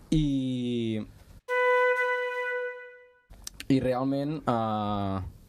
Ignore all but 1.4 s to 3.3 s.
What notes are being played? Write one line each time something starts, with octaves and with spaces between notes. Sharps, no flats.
B4
B4